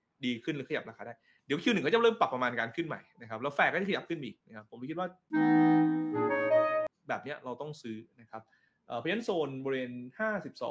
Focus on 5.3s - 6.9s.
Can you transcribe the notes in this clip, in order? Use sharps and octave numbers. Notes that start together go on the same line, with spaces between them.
E3 A3 B3 C4 D#4
A#2 A#3 D4 G#4
D#4 C#5
D#5